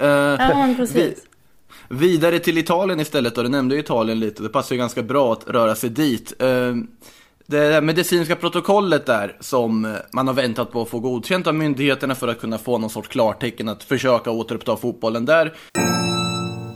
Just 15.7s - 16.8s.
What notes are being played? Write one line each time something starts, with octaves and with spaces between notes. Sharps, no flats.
G2 A#2 F3 A3 C#4 F4 F#5 E6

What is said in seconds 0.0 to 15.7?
Eh, Ja, men vi, precis. vidare till Italien istället då. Du nämnde ju Italien lite. Det passar ju ganska bra att röra sig dit. Eh, det medicinska protokollet där som man har väntat på att få godkänt av myndigheterna för att kunna få någon sorts klartecken att försöka återuppta fotbollen där